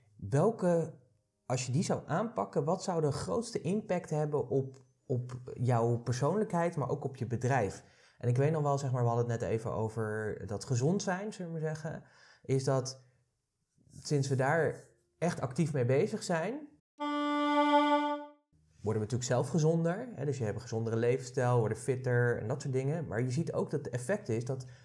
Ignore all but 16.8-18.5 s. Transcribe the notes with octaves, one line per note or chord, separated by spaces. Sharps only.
D4